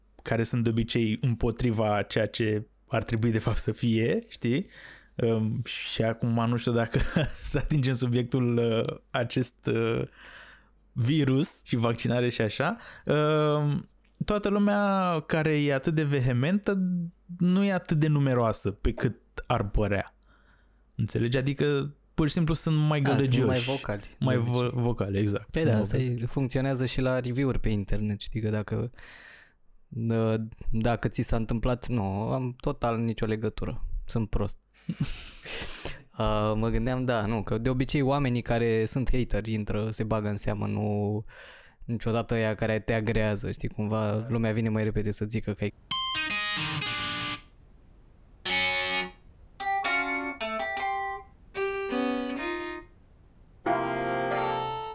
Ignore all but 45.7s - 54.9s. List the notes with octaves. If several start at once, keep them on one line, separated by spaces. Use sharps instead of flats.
C6
D#4
G#4 D#5
D3 D#3
D4 G#4
F#3 C#4
G4
C#4 D4 F4 F#4
A3
G4
G4 C6
G4
B3 C#4
D#4 F4
C3 F3 A#3 C4 E4 F4 G5
A4 D5 D#5 F5 A#5